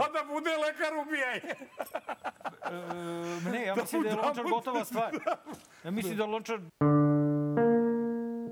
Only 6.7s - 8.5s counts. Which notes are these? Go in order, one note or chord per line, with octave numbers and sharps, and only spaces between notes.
D3
A#3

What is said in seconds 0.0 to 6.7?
Pa da bude lekar ubijaj. E, ne, ja mislim da je mu Lončar gotova stvar. Ja mislim da Lončar...